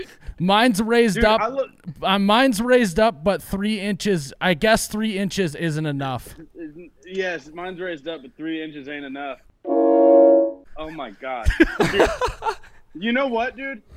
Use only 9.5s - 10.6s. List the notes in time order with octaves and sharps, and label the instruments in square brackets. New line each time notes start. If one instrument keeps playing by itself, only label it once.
[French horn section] C#4 E4 F4 A#4 C#5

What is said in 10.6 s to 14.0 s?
Oh my god. Dude, you know what, dude?